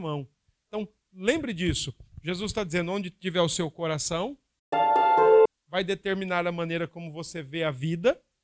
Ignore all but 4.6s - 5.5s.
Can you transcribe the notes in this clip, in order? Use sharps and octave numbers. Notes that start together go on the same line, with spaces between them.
F5 A5
F5 A5
A4 C5